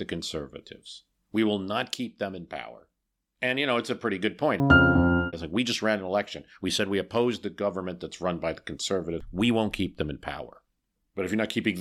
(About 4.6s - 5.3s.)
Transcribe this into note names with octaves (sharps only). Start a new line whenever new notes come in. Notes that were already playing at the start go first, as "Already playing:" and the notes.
Already playing: C#3
F2 F6
F2